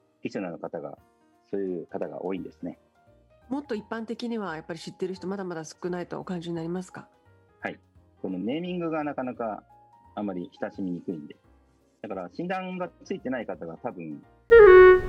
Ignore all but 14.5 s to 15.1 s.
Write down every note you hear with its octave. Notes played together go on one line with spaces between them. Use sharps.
A#4
G#4
F#4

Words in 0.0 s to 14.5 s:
リスナーの方がそういう方が多いんですね。もっと一般的にはやっぱり知ってる人まだまだ少ないとお感じになりますか？はい。このネーミングがなかなかあまり親しみにくいんで。だから診断がついてない方が多分